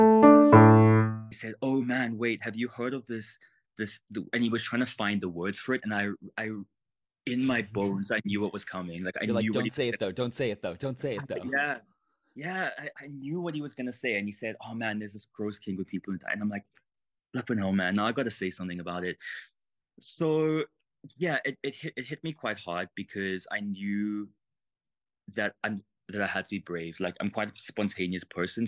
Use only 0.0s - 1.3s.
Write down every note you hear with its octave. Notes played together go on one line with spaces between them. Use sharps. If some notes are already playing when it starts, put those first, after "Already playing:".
Already playing: A3
D4
A2